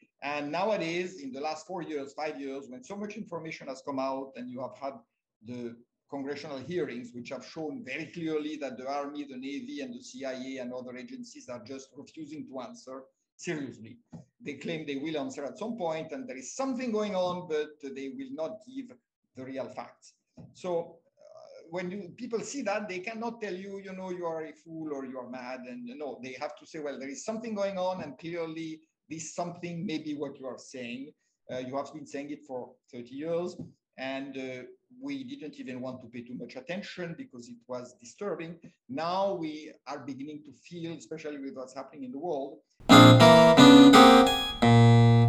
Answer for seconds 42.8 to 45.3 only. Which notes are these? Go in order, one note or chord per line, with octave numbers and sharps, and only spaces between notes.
A#1 C4 D4 G#4 F5
E3 A#3 A#4
C#3 B3 D4
A#3 C4 G4 G#4 F#5
G#5
A#2